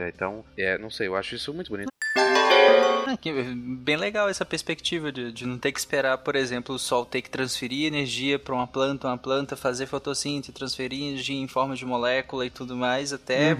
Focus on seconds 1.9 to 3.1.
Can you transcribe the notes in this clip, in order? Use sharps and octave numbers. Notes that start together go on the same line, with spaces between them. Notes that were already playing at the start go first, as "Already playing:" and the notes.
A6
C4 G4 D#5 G5 A5 G6
A4 D5 G5 B5 C#6
F#4 G#4 C5 C#5 F#5
A#3
C#6